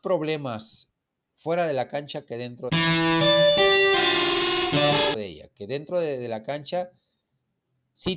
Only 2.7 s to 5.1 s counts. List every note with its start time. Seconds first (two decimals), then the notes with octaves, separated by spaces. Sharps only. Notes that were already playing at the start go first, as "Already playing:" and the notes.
2.73 E3
3.21 D5
3.58 G4
3.94 F4 F#4
4.73 D3 D5
4.92 G#4 A4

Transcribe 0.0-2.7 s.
problemas fuera de la cancha que dentro